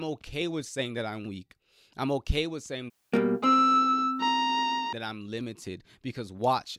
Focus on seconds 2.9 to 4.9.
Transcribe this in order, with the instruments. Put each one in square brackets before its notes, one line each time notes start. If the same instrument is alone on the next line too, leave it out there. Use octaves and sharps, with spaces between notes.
[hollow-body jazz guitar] B2 G3 A#3
[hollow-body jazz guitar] C4 [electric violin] E6
[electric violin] A#5